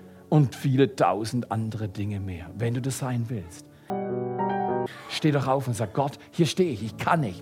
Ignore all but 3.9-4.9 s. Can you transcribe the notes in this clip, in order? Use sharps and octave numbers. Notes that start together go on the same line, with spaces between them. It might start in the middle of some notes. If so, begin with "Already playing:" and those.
Already playing: B2 G3 F#5
B2
G3 A#5
G5
F#5
B2 G5